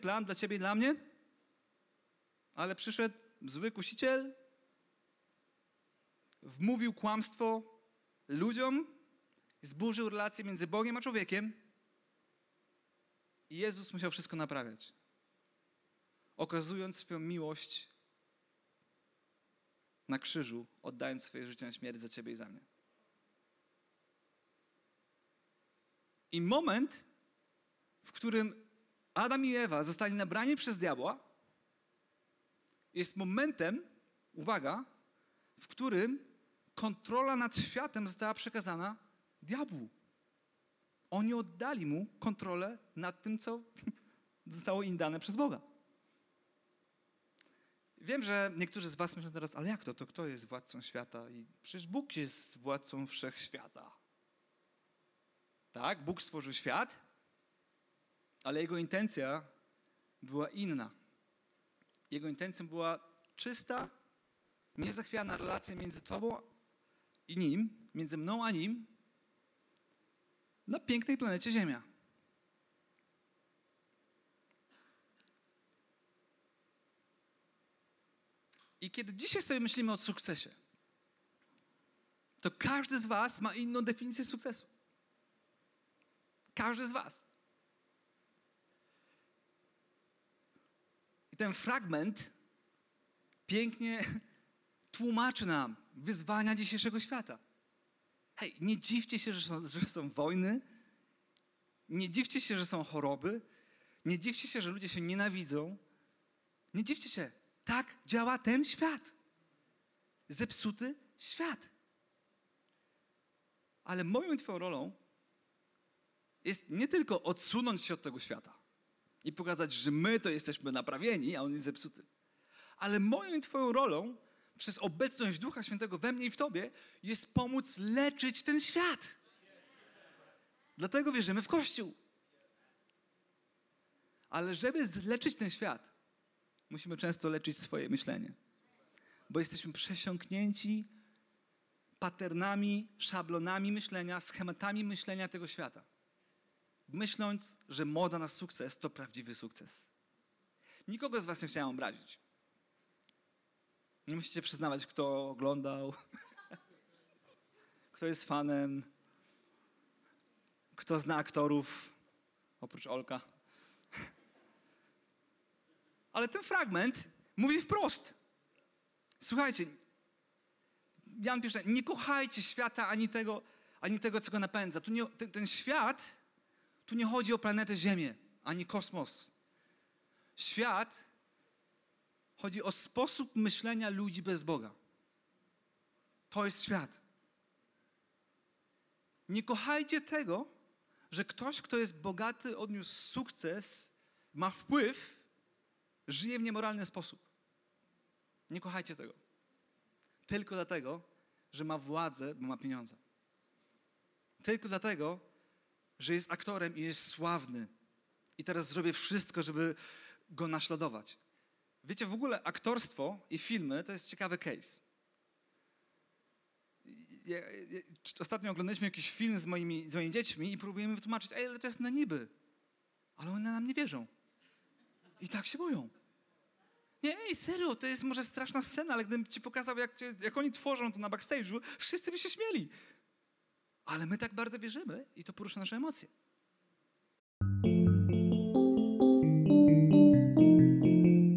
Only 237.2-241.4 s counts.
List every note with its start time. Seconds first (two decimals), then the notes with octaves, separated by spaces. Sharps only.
237.41 G2
237.64 F3 A3
237.87 G2
238.09 F3 A3
238.32 A3
238.55 C4 G4
238.77 A3
239.00 C4 G4
239.23 D#3
239.46 G3 D4
239.68 D#3
239.91 G3 D4
240.13 C3
240.37 F3 A3 D#4
240.59 C3
240.82 F3 A3 D#4
241.04 F3